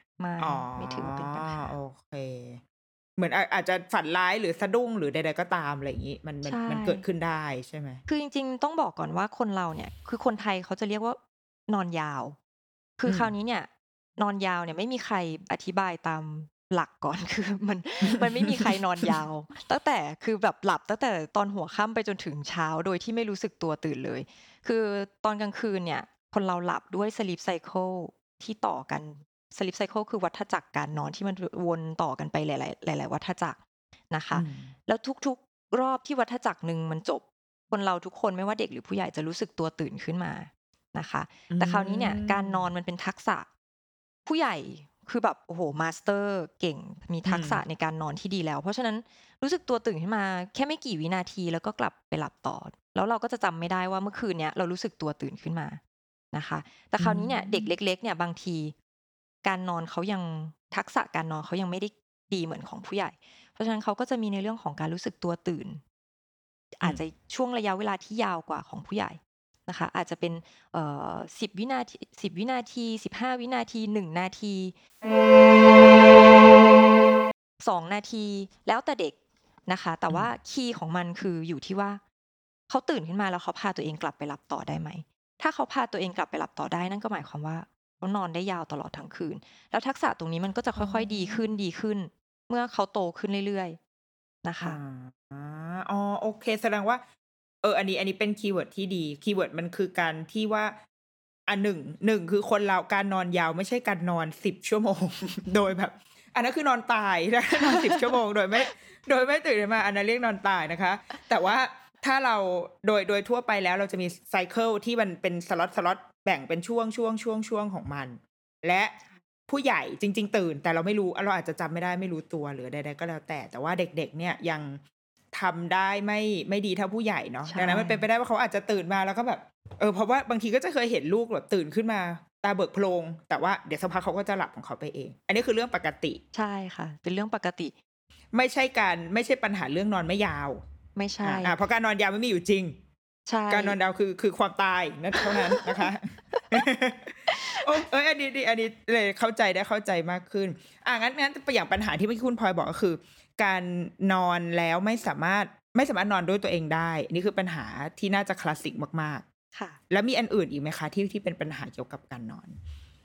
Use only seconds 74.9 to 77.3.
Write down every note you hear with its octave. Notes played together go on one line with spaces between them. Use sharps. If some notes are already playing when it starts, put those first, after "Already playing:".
A3 C5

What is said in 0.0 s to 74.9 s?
ไม่อ๋อไม่ถือว่าเป็นปัญหาโอเคเหมือนอาอาจจะฝันร้ายหรือสะดุ้งหรือใดๆก็ตามอะไรอย่างนี้มันมันใช่มันเกิดขึ้นได้ใช่ไหมคือจริง ๆ ต้องบอกก่อนว่าคนเราเนี่ย คือคนไทยเขาจะเรียกว่านอนยาวคืออมคราวนี้เนี่ยนอนยาวเนี่ยไม่มีใครอธิบายตามหลักก่อนคือมันมันไม่มีใครนอนยาวตั้งแต่คือแบบหลับตั้งแต่ตอนหัวค่ำไปจนถึงเช้าโดยที่ไม่รู้สึกตัวตื่นเลยคือตอนกลางคืนเนี่ย คนเราหลับด้วย sleep cycle ที่ต่อกัน sleep cycle คือวัฏจักรการนอนที่มันวนต่อกันไปหลาย ๆ หลาย ๆ วัฏจักร นะคะอืมแล้วทุกๆรอบที่วัฏจักรหนึ่งมันจบคนเราทุกคนไม่ว่าเด็กหรือผู้ใหญ่จะรู้สึกตัวตื่นขึ้นมานะคะแต่คราวนี้เนี่ยอืมการนอนมันเป็นทักษะผู้ใหญ่คือแบบโอ้โหมาสเตอร์เก่งมีทักษะในการนอนที่ดีแล้ว เพราะฉะนั้นรู้สึกตัวตื่นขึ้นมา แค่ไม่กี่วินาทีแล้วก็กลับไปหลับต่อแล้วเราก็จะจำไม่ได้ว่าเมื่อคืนเนี้ยเรารู้สึกตัวตื่นขึ้นมานะคะ แต่คราวนี้เนี่ยเด็กเล็ก ๆ เนี่ยบางทีการนอนเขายังทักษะการนอนเขายังไม่ได้ดีเหมือนของผู้ใหญ่เพราะฉะนั้นเขาก็จะมีในเรื่องของการรู้สึกตัวตื่นอาจจะช่วงระยะเวลาที่ยาวกว่าของผู้ใหญ่นะคะ อาจจะเป็นเอ่อสิบวินาทีสิบวินาทีสิบห้าวินาทีหนึ่งนาที